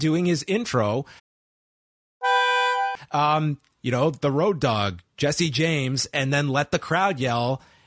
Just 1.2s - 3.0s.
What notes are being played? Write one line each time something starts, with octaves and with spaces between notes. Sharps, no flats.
B4 G5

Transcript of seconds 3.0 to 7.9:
um, you know, the Road Dog, Jesse James, and then let the crowd yell